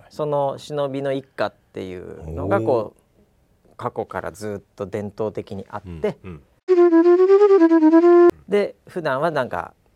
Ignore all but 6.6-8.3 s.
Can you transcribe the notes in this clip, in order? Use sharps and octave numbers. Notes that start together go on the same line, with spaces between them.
F#4
F4
E4
F4
F#4
G4
G#4
G4
E4
E4
D#4
E4
F4